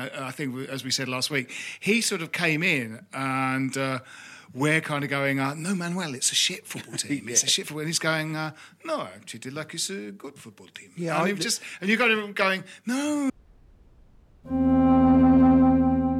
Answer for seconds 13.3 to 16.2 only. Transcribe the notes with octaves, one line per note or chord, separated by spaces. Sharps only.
E2 C4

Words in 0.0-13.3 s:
Uh, I think as we said last week, he sort of came in and. Uh, we're kind of going, uh, no, Manuel, it's a shit football team. It's a shit football. And he's going, uh, no, I treat it like it's a good football team. Yeah, and I- just and you got him going, no,